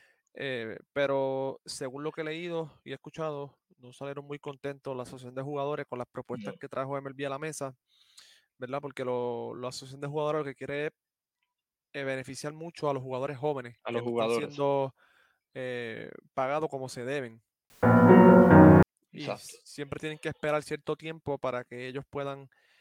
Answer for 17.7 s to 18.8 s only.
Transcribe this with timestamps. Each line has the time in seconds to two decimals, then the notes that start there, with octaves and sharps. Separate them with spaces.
17.83 A#1 B3
18.06 A#2 F#3
18.28 F#1
18.50 F#2 D#3